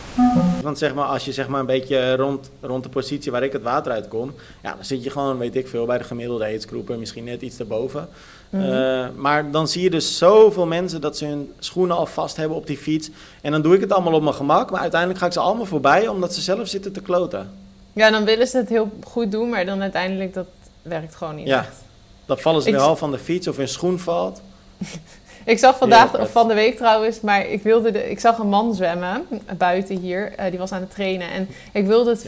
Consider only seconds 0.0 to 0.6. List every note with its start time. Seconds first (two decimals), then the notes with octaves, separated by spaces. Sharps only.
0.18 B3
0.35 F3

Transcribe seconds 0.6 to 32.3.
Want zeg maar, als je zeg maar een beetje rond, rond de positie waar ik het water uitkom... Ja, dan zit je gewoon, weet ik veel, bij de gemiddelde aidsgroepen. Misschien net iets erboven. Mhm. Eh, maar dan zie je dus zoveel mensen dat ze hun schoenen al vast hebben op die fiets. En dan doe ik het allemaal op mijn gemak. Maar uiteindelijk ga ik ze allemaal voorbij omdat ze zelf zitten te kloten. Ja, dan willen ze het heel goed doen, maar dan uiteindelijk dat werkt gewoon niet Ja. echt. Dan vallen ze Ik- weer half van de fiets of hun schoen valt. Ik zag vandaag, of van de week trouwens, maar ik, wilde de, ik zag een man zwemmen buiten hier. eh, die was aan het trainen. En ik wilde het Ja.